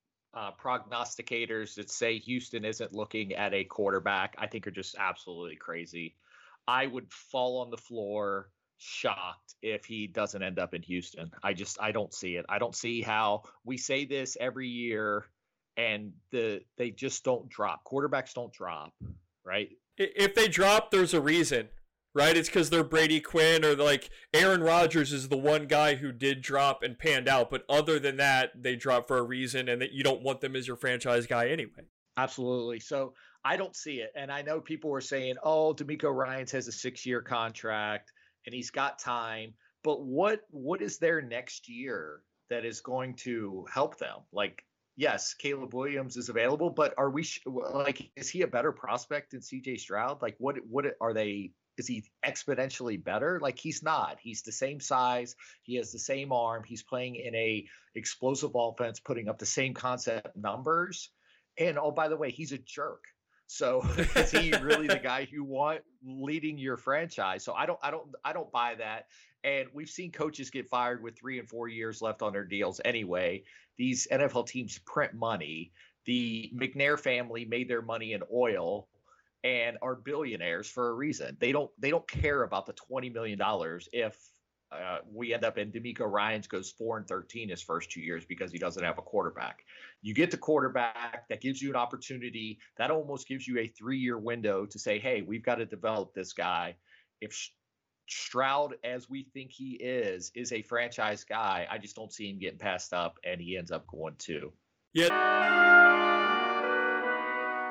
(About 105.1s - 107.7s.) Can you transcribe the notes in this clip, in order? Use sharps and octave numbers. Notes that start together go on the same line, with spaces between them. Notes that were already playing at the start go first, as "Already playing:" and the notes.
Already playing: G#3 D#4 F#4 D5
G#3 D4 F4 F5
D5
A#3 D4 F#4
B4
B3 D#4 F#4 B4